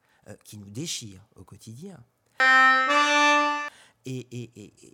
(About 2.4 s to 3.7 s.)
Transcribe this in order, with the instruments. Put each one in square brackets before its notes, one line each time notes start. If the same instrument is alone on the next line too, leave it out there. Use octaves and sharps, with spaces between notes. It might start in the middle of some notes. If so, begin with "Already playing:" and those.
Already playing: [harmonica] C4
D4